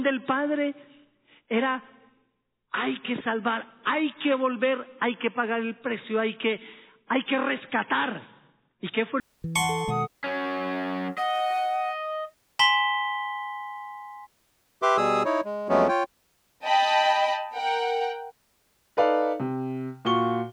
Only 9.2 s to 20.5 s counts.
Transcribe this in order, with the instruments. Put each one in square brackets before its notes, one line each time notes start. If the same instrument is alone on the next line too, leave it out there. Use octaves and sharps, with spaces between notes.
[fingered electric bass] E3
[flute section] F#5 [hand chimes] A5 [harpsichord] C6 C#6
[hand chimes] A4
[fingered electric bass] B2 D#3 G#3 [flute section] F#5 D#6
[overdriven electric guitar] F#3 C#4
[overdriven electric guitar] D#5 [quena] F#5
[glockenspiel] G#5 A#5 C6 B6 G7
[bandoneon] G4 B4 E5 C6 D6
B2 G3 G#4 D#6 E6
D#4 E4 C#5
G#3
F2 F#3 G#3 A3 B3 C#4
F4 C#5 G5
[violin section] D#5 G5 A5 B5
A#4 F#5 G5
[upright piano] D#4 A4 B4 D5 F5
C3
A#2 F4 F#4 C#6 G7